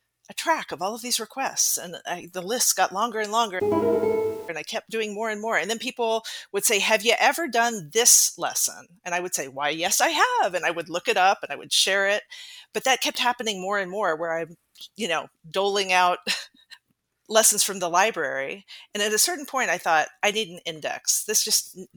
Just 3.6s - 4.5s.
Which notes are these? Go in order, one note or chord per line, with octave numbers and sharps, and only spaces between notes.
G#4
E4
A#4
A4
A4